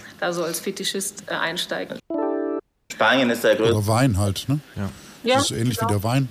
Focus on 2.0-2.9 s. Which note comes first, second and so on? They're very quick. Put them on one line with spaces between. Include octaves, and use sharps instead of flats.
E4 D4 A4 G4